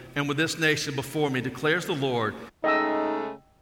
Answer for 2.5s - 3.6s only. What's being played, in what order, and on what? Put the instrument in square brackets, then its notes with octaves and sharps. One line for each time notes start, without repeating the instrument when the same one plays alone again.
[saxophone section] C#3 G#3 A3 [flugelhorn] D#4 [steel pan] D#5 G5 E6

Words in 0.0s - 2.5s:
and with this nation before me, declares the Lord.